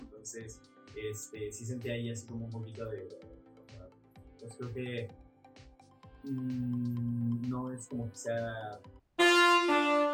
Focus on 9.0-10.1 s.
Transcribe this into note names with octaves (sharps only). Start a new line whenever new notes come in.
F4
D4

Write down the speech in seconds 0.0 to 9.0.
Entonces, este, sí sentía ahí así como un poquito de... Pues creo que mmm, no es como que sea